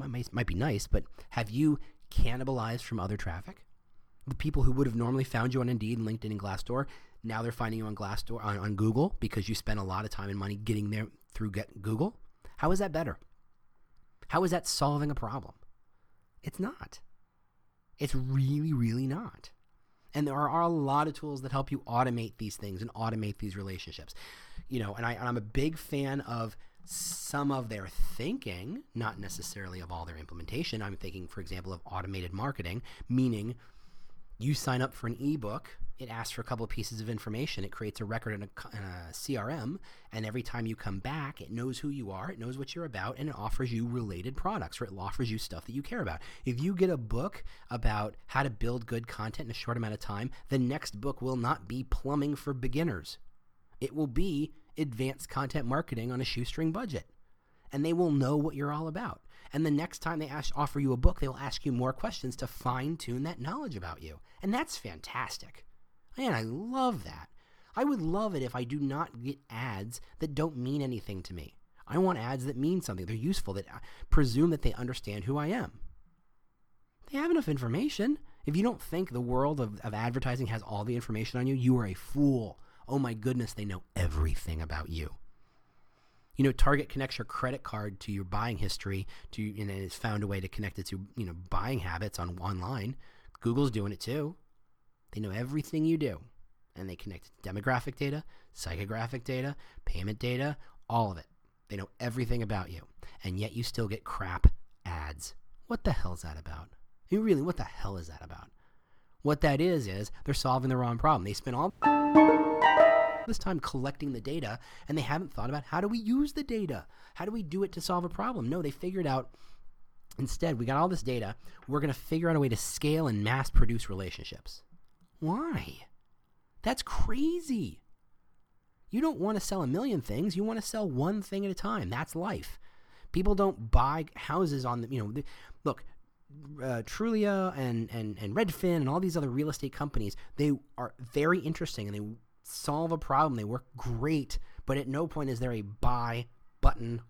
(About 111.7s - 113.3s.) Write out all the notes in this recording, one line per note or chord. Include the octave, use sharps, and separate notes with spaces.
D4 A5 E6
D#4 A5 C#6
A#4
G5 A#5 B5
D#5 E5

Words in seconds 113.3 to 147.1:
this time collecting the data and they haven't thought about how do we use the data? How do we do it to solve a problem? No, they figured out instead, we got all this data. We're going to figure out a way to scale and mass produce relationships. Why? That's crazy. You don't want to sell a million things. You want to sell one thing at a time. That's life. People don't buy houses on the, you know, the, look, uh, Trulia and, and, and Redfin and all these other real estate companies, they are very interesting and they solve a problem. They work great, but at no point is there a buy button